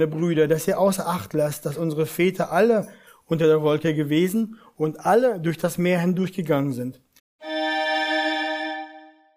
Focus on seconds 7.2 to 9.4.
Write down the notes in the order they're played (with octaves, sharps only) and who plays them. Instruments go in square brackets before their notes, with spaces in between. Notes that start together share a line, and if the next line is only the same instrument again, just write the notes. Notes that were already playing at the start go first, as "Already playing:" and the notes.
[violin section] D#4 G5 A6